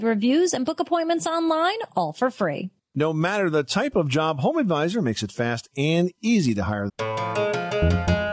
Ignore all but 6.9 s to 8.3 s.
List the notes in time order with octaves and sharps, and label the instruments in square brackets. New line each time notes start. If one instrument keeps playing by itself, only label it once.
[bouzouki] A2
F3
G#3
F3
G#3
[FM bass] E2
[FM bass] F2 [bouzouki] F3
[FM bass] F2 [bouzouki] G#3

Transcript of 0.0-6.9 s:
reviews, and book appointments online, all for free. No matter the type of job, Home Advisor makes it fast and easy to hire